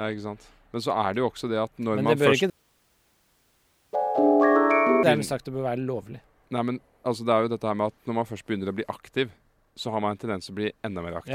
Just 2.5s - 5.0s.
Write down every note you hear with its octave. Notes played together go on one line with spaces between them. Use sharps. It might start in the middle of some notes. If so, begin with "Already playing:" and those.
A4 C5 D5 F#5 G#5
D4 G#4 C5 D5 E5 G5
D5 C#6 D6 G#6 A#6
E4 A4 A#5 E6 F#6
E5 C#6 C#7 D7
B3 E4 G4 G#4